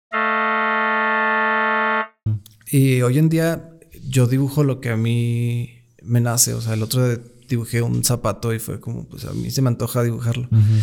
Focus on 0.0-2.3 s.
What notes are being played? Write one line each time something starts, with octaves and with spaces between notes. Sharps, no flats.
A3 A4 D#5 F5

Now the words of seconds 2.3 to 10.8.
Y hoy en día yo dibujo lo que a mí me nace. O sea, el otro día dibujé un zapato y fue como, pues a mí se me antoja dibujarlo.